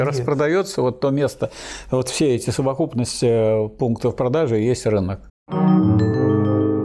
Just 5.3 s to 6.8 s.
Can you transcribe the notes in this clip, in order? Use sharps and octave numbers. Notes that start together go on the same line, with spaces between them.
D#3 F#3 D#4
D#4
F#2 A2 D#4
A4
G#2 C3 A4
D#4
D#4
D#4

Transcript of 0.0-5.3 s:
Раз Нет. продается, вот то место, вот все эти совокупности пунктов продажи есть рынок.